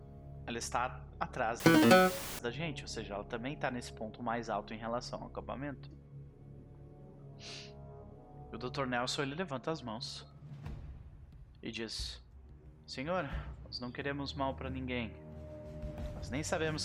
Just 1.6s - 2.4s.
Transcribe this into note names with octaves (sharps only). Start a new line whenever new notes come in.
E3
D#4
A#2
F#3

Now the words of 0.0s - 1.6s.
ela está atrás